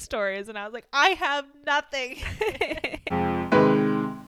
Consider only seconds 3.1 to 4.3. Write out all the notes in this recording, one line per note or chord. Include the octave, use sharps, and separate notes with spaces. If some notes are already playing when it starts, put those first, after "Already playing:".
Already playing: F2 C3 F3 G#3
C3 D#3 G#3 B4